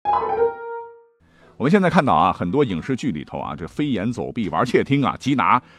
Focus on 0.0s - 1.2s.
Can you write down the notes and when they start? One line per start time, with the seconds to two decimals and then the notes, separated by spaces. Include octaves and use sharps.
0.05 G#5
0.13 B5
0.21 A4
0.29 G5
0.37 A#4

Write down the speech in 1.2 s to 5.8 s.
我们现在看到啊，很多影视剧里头啊，这飞檐走壁玩窃听啊，缉拿